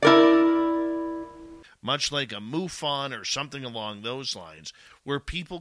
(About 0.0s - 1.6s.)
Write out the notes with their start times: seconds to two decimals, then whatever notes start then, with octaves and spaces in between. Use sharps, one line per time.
0.02 E4 A#4 D5